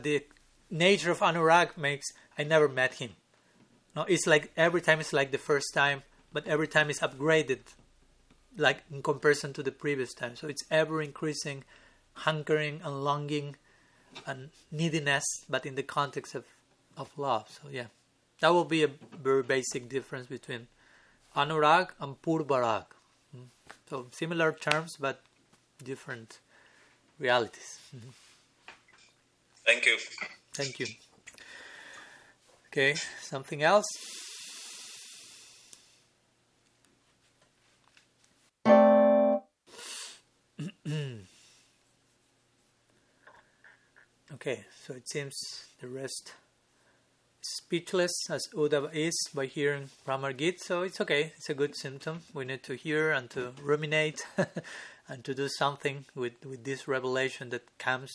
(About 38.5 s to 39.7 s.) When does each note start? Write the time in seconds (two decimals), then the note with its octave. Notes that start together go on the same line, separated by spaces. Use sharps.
38.65 A3 C4 D5